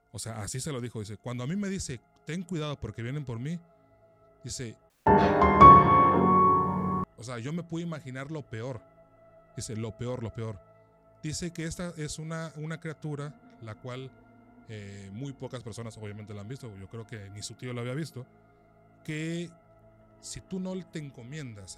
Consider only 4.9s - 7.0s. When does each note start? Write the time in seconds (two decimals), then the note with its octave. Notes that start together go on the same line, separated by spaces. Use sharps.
5.06 G#1 G2 D#3 G#3 B3 A5
5.42 C6
5.60 F#2 D3 F3 C#6
6.14 F#2 D3 F#3 A#3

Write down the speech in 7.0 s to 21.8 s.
o sea, yo me pude imaginar lo peor. Dice, lo peor, lo peor. Dice que esta es una, una criatura la cual eh, muy pocas personas obviamente la han visto. Yo creo que ni su tío la había visto. Que si tú no te encomiendas